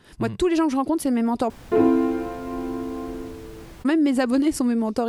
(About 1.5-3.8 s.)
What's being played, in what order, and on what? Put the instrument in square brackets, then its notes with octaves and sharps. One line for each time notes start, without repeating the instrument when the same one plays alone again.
[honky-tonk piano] C4 F4 [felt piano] E4 A4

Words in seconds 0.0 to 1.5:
Moi, hmm. tous les gens que je rencontre, c'est mes mentors.